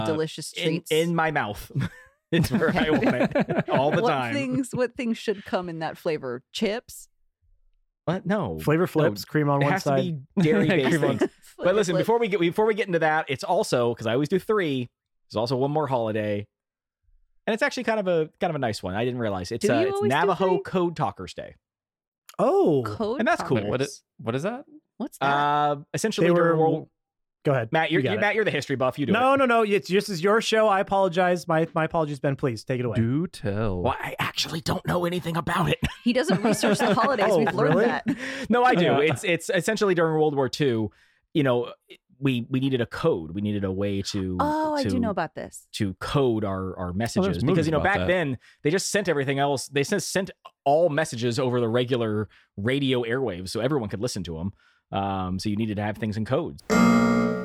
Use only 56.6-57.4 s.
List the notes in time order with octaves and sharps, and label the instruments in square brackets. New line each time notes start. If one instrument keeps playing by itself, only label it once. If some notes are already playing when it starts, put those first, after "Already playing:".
[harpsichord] B1 A#3